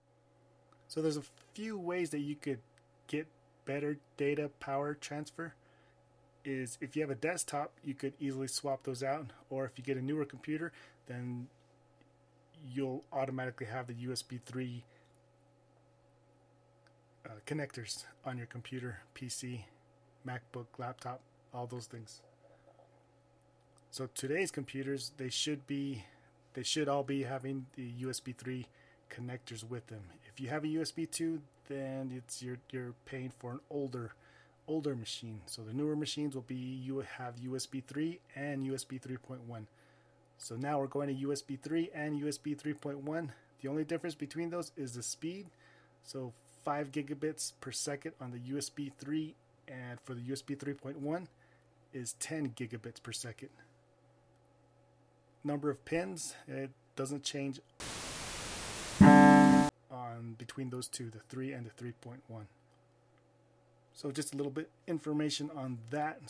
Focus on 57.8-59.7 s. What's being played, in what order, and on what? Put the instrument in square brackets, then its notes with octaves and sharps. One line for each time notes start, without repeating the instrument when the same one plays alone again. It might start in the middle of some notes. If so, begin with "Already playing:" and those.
[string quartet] D3 [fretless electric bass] G3 C4 D4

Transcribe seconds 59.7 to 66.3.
on between those two, the 3 and the 3.1. So just a little bit information on that.